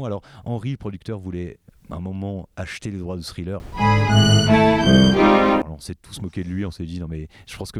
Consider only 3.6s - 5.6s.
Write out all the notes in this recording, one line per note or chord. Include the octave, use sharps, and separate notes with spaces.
G#2 D3 G#4 B5
G#1 A2 F#6
A3 E4 A5
C2 F2 G6
G3 G#3 C4 D#4 F4 G4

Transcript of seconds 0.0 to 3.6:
Alors Henri, le producteur, voulait un moment acheter les droits de thriller.